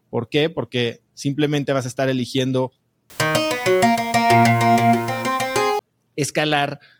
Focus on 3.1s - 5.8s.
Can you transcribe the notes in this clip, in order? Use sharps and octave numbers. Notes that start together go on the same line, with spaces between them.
D#3
D#4
B3
F#3
A#3
A#3
A#3
A#2
A#2
A#3
A#2
A#2
C4
C4
C4
G#4